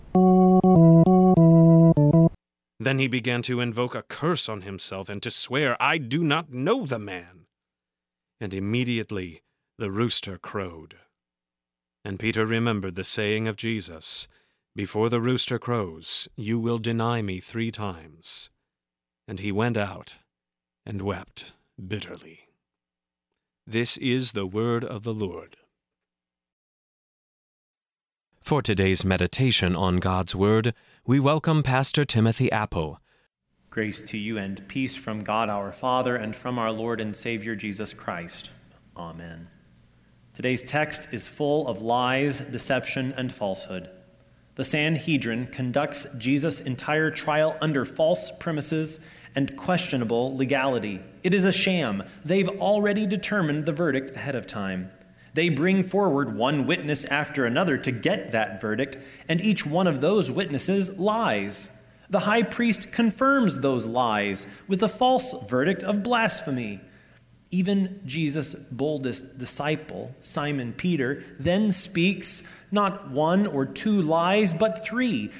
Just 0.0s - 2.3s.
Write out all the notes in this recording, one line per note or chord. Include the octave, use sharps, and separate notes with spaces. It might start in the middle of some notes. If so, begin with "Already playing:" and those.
F#3
F#3
E3
F#3
E3
D3
E3